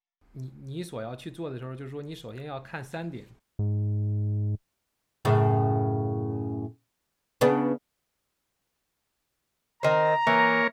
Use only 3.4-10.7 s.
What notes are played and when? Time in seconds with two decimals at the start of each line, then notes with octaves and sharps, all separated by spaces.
3.59 G#2
5.25 F#2 A2 C#3
7.41 C#3 B3 D4
9.83 D#3 C4 A#5
10.27 E3 A#3 A#4 C#5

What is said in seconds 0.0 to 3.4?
你你所要去做的时候，就是说你首先要看三点。